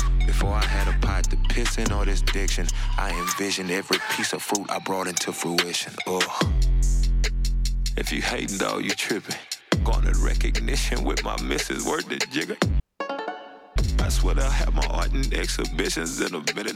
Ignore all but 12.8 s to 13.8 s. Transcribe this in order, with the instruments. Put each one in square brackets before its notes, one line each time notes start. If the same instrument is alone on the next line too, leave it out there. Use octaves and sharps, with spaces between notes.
[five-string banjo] C#5
C#4
A4
F#5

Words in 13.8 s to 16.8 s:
I swear I'll have my art in exhibitions in a minute.